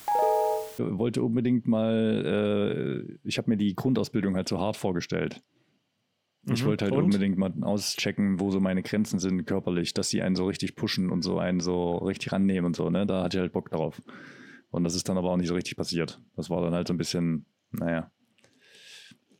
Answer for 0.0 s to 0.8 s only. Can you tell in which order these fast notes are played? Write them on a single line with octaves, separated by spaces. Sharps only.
G#5 A#5 B4 D#5 A4